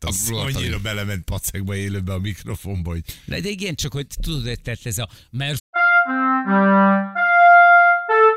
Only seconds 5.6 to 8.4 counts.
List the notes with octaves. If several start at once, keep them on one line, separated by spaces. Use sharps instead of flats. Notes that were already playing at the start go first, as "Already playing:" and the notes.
F5
C4
G3
F5
A4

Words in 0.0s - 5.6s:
Az Tomi. annyira belement pacekba élőbe a mikrofonba, hogy De, de igen, csak hogy tudod, tehát ez a mert